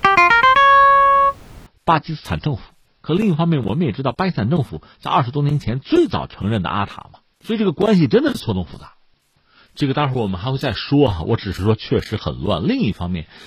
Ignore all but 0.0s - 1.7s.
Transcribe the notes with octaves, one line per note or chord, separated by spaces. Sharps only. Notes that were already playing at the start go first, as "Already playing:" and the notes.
G4
F4
A#4
C5
C#5